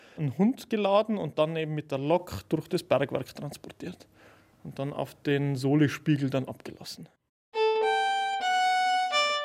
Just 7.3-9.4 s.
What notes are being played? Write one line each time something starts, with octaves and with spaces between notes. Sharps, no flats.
A4
G5
F#5
D5